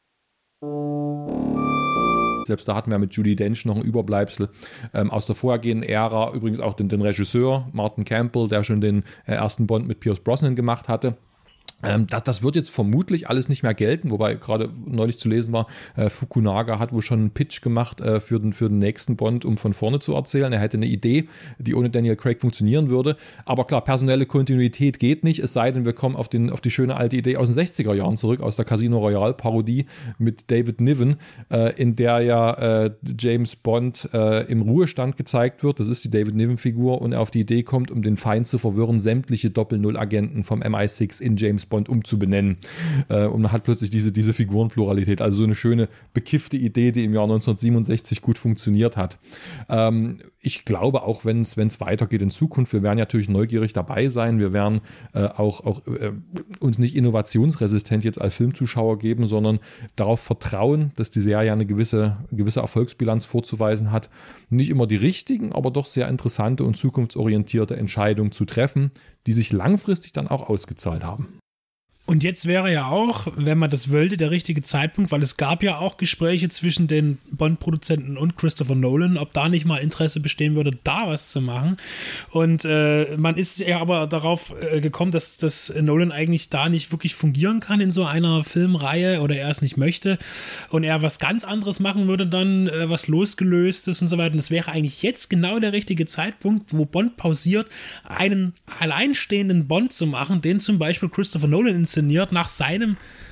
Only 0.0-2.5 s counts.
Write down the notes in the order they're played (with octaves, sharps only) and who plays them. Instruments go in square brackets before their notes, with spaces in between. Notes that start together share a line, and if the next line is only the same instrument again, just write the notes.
[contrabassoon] D3
D1
[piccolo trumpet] D6
[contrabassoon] A#1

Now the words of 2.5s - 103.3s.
Selbst da hatten wir mit Judy Dench noch ein Überbleibsel ähm, aus der vorhergehenden Ära. Übrigens auch den, den Regisseur Martin Campbell, der schon den äh, ersten Bond mit Pierce Brosnan gemacht hatte. Ähm, das, das wird jetzt vermutlich alles nicht mehr gelten, wobei gerade neulich zu lesen war, äh, Fukunaga hat wohl schon einen Pitch gemacht äh, für, den, für den nächsten Bond, um von vorne zu erzählen. Er hätte eine Idee, die ohne Daniel Craig funktionieren würde. Aber klar, personelle Kontinuität geht nicht, es sei denn, wir kommen auf, den, auf die schöne alte Idee aus den 60er Jahren zurück, aus der Casino Royale Parodie mit David Niven, äh, in der ja äh, James Bond äh, im Ruhestand gezeigt wird. Das ist die David Niven-Figur und er auf die Idee kommt, um den Feind zu verwirren, sämtliche Doppel-Null-Agenten vom MI6 in James Bond Bond umzubenennen. Äh, und man hat plötzlich diese, diese Figurenpluralität. Also so eine schöne bekiffte Idee, die im Jahr 1967 gut funktioniert hat. Ähm, ich glaube, auch wenn es weitergeht in Zukunft, wir werden natürlich neugierig dabei sein. Wir werden äh, auch, auch äh, uns nicht innovationsresistent jetzt als Filmzuschauer geben, sondern darauf vertrauen, dass die Serie eine gewisse, gewisse Erfolgsbilanz vorzuweisen hat. Nicht immer die richtigen, aber doch sehr interessante und zukunftsorientierte Entscheidungen zu treffen, die sich langfristig dann auch ausgezahlt haben. Und jetzt wäre ja auch, wenn man das wollte, der richtige Zeitpunkt, weil es gab ja auch Gespräche zwischen den Bond-Produzenten und Christopher Nolan, ob da nicht mal Interesse bestehen würde, da was zu machen. Und äh, man ist ja aber darauf äh, gekommen, dass, dass Nolan eigentlich da nicht wirklich fungieren kann in so einer Filmreihe oder er es nicht möchte und er was ganz anderes machen würde dann, äh, was losgelöst ist und so weiter. Und es wäre eigentlich jetzt genau der richtige Zeitpunkt, wo Bond pausiert, einen alleinstehenden Bond zu machen, den zum Beispiel Christopher Nolan in inszeniert nach seinem